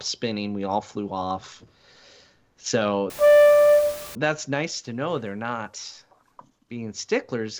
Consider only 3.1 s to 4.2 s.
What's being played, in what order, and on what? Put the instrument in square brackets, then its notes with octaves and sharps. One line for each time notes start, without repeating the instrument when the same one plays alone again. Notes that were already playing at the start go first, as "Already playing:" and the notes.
[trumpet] D5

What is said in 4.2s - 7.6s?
that's nice to know they're not being sticklers